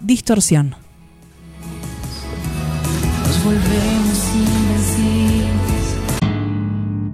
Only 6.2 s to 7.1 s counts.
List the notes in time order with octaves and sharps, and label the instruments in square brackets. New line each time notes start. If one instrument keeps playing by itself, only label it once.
[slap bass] A#1 G#2 D3 G#3